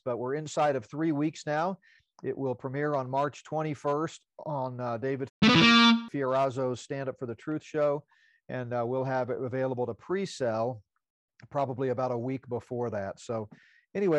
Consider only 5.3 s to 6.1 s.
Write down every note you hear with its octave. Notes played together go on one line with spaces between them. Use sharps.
A3
B3
E3
A#3